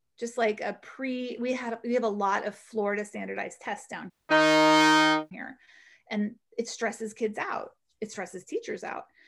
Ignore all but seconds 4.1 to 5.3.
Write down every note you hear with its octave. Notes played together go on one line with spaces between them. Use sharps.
D#3 D#4